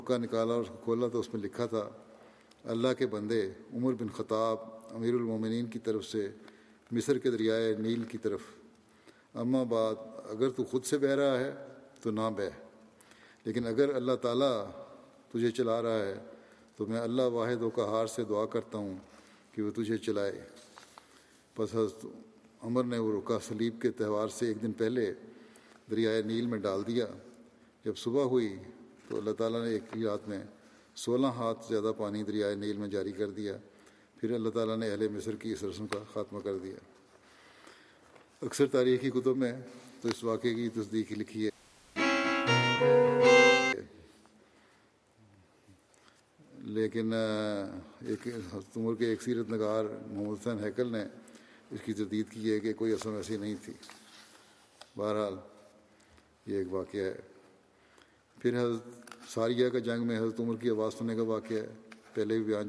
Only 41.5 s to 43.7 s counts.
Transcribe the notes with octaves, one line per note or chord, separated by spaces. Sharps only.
C4 C#4 E4
B2 A#4
C#3 B3 A#4 B4
C4 G4 C5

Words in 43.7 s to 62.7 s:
ہے۔ لیکن ایک عمر کے ایک سیرت نگار محمد حسین ہیکل نے اس کی تردید کی ہے کہ کوئی رسم ایسی نہیں تھی۔ بہرحال، یہ ایک واقعہ ہے۔ پھر حضرت ساریہ کا جنگ میں حضرت عمر کی آواز سننے کا واقعہ ہے پہلے بھی بیان